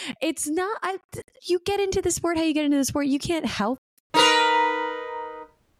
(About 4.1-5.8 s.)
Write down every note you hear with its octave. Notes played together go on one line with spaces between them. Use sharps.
D#4 A#4 B4